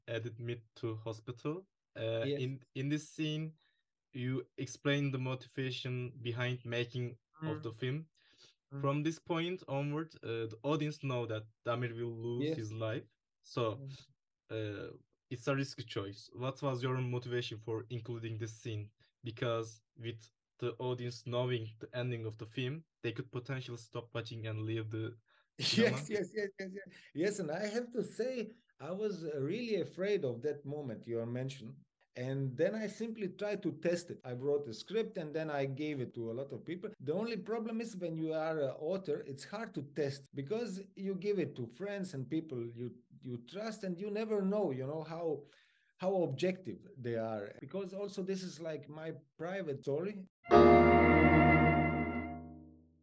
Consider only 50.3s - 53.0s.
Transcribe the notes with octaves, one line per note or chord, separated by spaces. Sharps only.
E2 A#2 D#3 G#3 A#3 F5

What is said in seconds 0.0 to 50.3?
admitted to hospital uh, yes. in in this scene you explain the motivation behind making mm. of the film. Mm. From this point onward, uh, the audience know that Damir will lose yes. his life. So, mm. uh, it's a risky choice. What was your motivation for including this scene? Because with the audience knowing the ending of the film, they could potentially stop watching and leave the. Yes, yes, yes, yes, yes. Yes, and I have to say, I was uh, really afraid of that moment you mentioned and then I simply tried to test it. I wrote a script and then I gave it to a lot of people. The only problem is when you are an author, it's hard to test because you give it to friends and people you you trust, and you never know, you know how how objective they are. Because also this is like my private story.